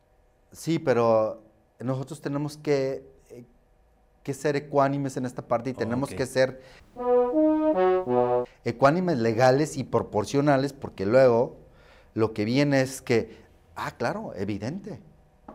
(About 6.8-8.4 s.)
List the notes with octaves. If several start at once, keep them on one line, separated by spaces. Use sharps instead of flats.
B3
D#4
F#3
B2